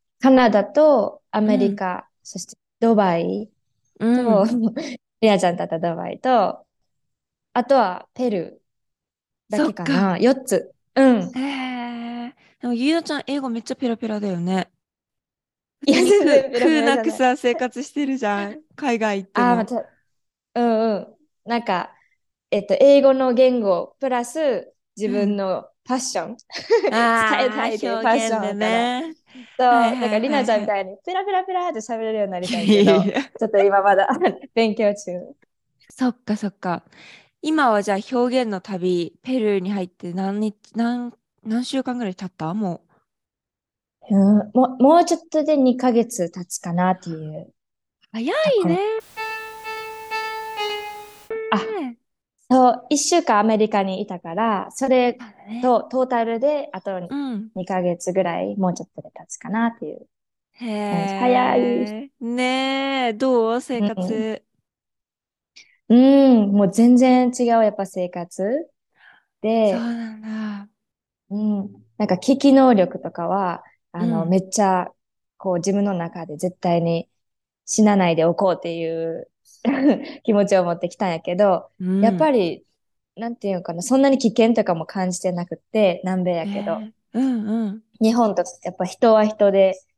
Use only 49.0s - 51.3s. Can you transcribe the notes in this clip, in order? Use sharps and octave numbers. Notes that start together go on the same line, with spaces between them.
A4
A4
A4
G#4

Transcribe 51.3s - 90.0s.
あ、そう、1週間アメリカにいたから、それ とトータルであと 2ヶ月ぐらい、もうちょっとで経つかなっていう。へえ。早い。ねえ、どう？生活、うん、うん、もう全然違う、やっぱ生活。で、そうなんだ。うん、なんか聞き能力とかは、あの、うん、めっちゃ、こう自分の中で絶対に死なないでおこうっていう気持ちを持ってきたんやけど、うん、やっぱり、なんていうのかな、そんなに危険とかも感じてなくて、南米やけど、えー、うんうん、日本とやっぱ人は人で